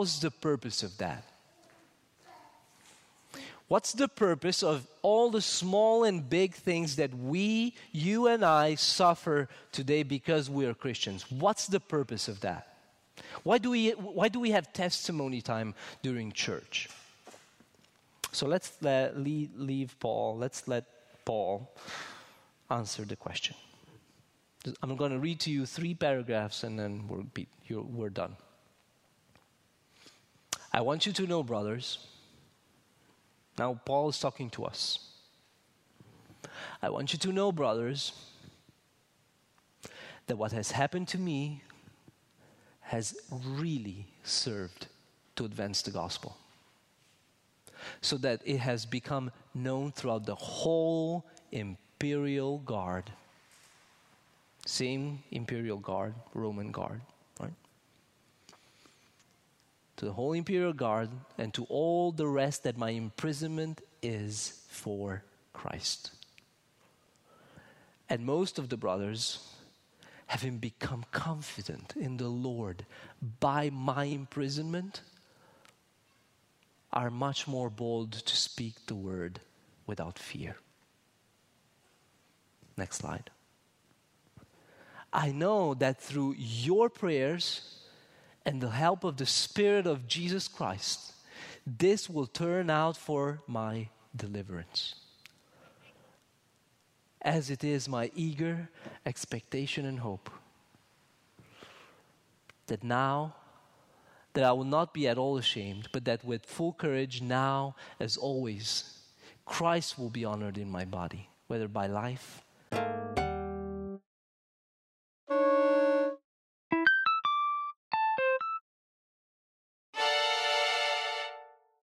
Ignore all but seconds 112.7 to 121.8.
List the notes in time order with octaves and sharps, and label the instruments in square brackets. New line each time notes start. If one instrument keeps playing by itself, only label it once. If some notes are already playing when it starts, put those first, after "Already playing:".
[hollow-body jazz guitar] G#2 A3 A#3
[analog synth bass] D#2 [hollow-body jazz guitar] G3 F#5
[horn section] D4 D#4 C#5
[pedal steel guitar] E4
G6
E6
D6
A5
C5
E6
[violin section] A4 A#4 D5 F5 F#5 A5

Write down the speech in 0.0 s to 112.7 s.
was the purpose of that? What's the purpose of all the small and big things that we, you and I, suffer today because we are Christians? What's the purpose of that? Why do we, why do we have testimony time during church? So let's let, leave, Paul, let's let Paul answer the question. I'm going to read to you three paragraphs and then we're, we're done. I want you to know, brothers, now Paul is talking to us. I want you to know, brothers, that what has happened to me has really served to advance the gospel. So that it has become known throughout the whole imperial guard. Same imperial guard, Roman guard, right? To the whole imperial guard and to all the rest that my imprisonment is for Christ. And most of the brothers having become confident in the Lord by my imprisonment, are much more bold to speak the word without fear. Next slide. I know that through your prayers and the help of the Spirit of Jesus Christ, this will turn out for my deliverance as it is my eager expectation and hope that now that I will not be at all ashamed, but that with full courage, now as always, Christ will be honored in my body, whether by life